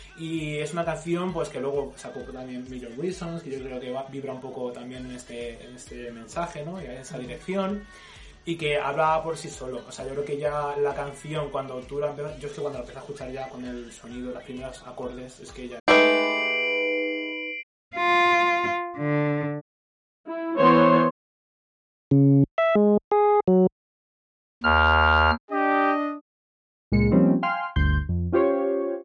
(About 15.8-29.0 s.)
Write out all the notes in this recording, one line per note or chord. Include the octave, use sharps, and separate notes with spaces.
G#3 A3 D#4 G4 B4 C7 D7 F#7
F4
D3
E4
E3 B3 C5 C#5 C6
C#3
E5
G#3
G#4
F#3
D#2 F6
D4 G4 D#5
C#2 A#2 G#3 A#3 C#7
F3 G3 A#3 C4 C#4 D#4
F5 G5 G#5 C6 F6
G1 D2 C6 G6
F2
C#4 F4 G4 C5 C#5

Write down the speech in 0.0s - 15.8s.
Y es una canción pues que luego sacó también Million Reasons, que yo creo que vibra un poco también en este, en este mensaje, ¿no? Y en esa dirección y que habla por sí solo. O sea, yo creo que ya la canción, cuando tú la empiezas, yo es que cuando la empecé a escuchar ya con el sonido, los primeros acordes, es que ya